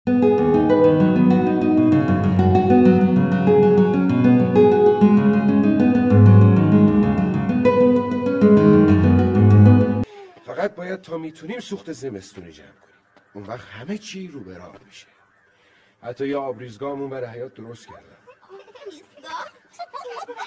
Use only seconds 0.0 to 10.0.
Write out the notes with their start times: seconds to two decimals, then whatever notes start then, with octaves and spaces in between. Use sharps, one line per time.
0.07 B3
0.22 G#4
0.38 D#2
0.54 D#4
0.69 B4
0.84 D#3
1.00 F#3
1.16 B3
1.30 F#4
1.46 D#4
1.61 D#4
1.77 B2
1.92 C#3
2.08 F#2
2.24 F#2
2.39 F#4
2.55 F#4
2.70 B3
2.85 F#3
3.01 F#3
3.16 C#3
3.32 F#3
3.47 G#4
3.63 F#3
3.77 F#3
3.93 C#4
4.09 B2
4.24 B3
4.40 F#3
4.55 G#4
4.71 F#4
4.86 F#4
5.01 G#3
5.17 C#3
5.33 G#3
5.48 C#4
5.63 D#4
5.79 B3
5.95 B3
6.10 G#2
6.26 F#3
6.41 C#4
6.56 D#3
6.72 G#3
6.88 D#2
7.03 C#3
7.18 F#3
7.34 C#3
7.49 B3
7.65 B4
7.80 B3
7.96 B4
8.11 B4
8.26 C#4
8.41 G#3
8.57 D#3
8.73 F#2
8.88 F#2
9.03 B3
9.19 F#4
9.35 G#2
9.50 G#2
9.65 B3
9.81 B3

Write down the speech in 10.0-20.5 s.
فقط باید تا می‌تونیم سوخت زمستونی جمع کنیم. اون وقت همه چی رو به راه میشه. حتی یه آبریزگاهمون برای حیات درست کردم.